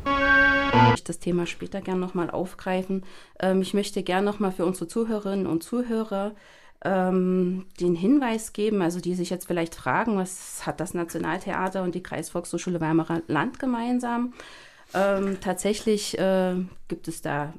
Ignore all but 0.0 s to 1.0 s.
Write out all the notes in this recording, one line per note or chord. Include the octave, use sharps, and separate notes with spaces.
C#4 C#6
G6
A#2 B3 A5